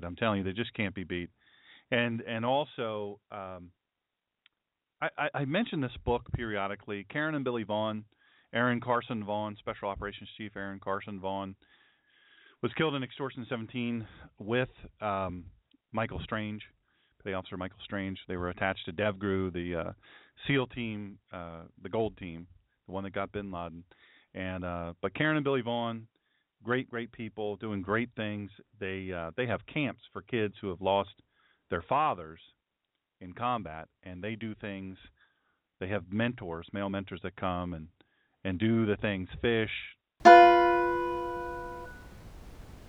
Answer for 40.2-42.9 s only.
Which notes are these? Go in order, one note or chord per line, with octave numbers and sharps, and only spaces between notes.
F4 B4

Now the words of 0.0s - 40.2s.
I'm telling you, they just can't be beat. And and also, um, I, I mention this book periodically. Karen and Billy Vaughn, Aaron Carson Vaughn, Special Operations Chief Aaron Carson Vaughn, was killed in Extortion 17 with um, Michael Strange the officer Michael Strange. They were attached to DevGru, the uh, SEAL team, uh, the Gold team, the one that got Bin Laden. And uh, but Karen and Billy Vaughn, great, great people, doing great things. They uh, they have camps for kids who have lost their fathers in combat, and they do things. They have mentors, male mentors that come and and do the things, fish,